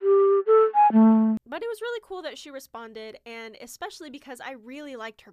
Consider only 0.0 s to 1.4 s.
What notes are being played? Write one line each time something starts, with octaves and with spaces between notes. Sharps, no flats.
G4
A4
G#5
A3